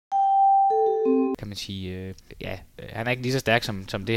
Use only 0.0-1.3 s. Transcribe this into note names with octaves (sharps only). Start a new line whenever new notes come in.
G5
A4
G4
C4